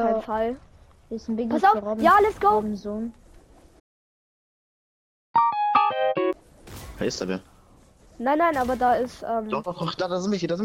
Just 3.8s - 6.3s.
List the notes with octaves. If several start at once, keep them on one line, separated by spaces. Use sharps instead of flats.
A#5 D6
G#5
G#4 G#5 A5 D6 D#6
C5 D#5 G5
E4 F#4 C#5